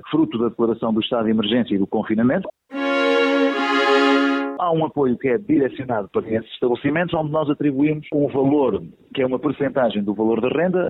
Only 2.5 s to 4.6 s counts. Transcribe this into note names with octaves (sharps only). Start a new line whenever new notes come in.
C#4 F4 A#4 C#5
C#4 F4 G#4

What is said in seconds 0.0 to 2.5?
fruto da declaração do estado de emergência e do confinamento.